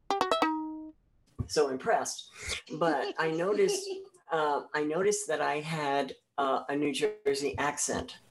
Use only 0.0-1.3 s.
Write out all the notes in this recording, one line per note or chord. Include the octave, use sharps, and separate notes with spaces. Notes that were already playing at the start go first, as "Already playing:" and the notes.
G4
F#4
E5
D#4